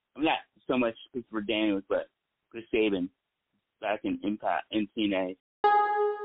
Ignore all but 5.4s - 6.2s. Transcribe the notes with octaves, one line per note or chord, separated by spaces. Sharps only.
G#4